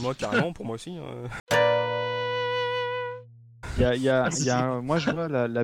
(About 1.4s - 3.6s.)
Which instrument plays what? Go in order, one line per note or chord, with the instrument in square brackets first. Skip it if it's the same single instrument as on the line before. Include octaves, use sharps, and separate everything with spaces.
[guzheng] A#2 A#4 D5 [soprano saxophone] B4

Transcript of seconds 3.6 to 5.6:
il y a, il y a, Ah, y a un- moi je vois la, la